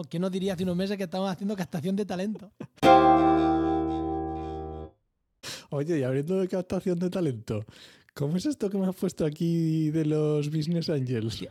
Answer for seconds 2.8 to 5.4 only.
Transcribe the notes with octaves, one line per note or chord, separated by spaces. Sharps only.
D#2 E4 G4 C5 F5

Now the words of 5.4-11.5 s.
Oye, y abriendo de captación de talento, ¿cómo es esto que me has puesto aquí de los Business Angels?